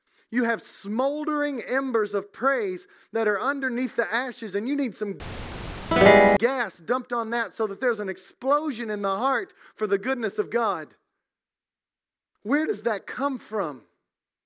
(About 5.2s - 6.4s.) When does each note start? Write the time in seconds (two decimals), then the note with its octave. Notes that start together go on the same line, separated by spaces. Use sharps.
5.91 E4
5.96 B3
6.01 G3
6.06 G#3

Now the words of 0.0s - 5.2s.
You have smoldering embers of praise that are underneath the ashes, and you need some